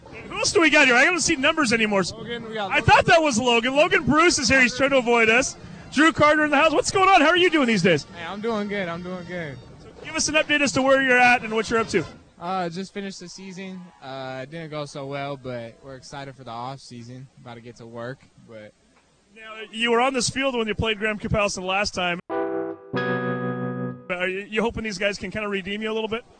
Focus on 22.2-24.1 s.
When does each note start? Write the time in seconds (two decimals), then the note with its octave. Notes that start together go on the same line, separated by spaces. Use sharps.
22.30 E4 G4 B4
22.93 C3 F#3 B3 B4 D#6 G#6